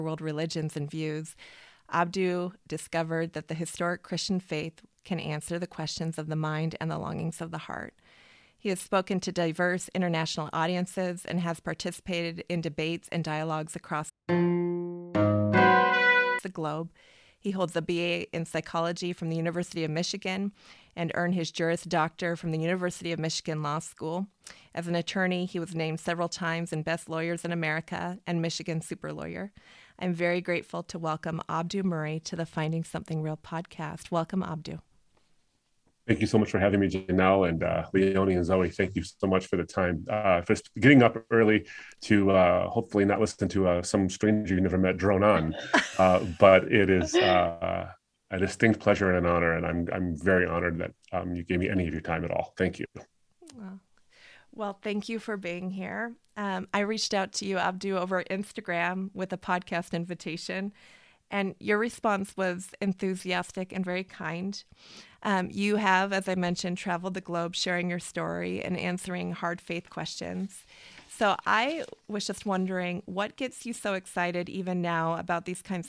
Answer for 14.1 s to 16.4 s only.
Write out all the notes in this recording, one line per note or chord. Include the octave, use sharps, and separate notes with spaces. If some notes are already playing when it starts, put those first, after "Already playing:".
F3
G#2
F#3 B3 B4 C5
B4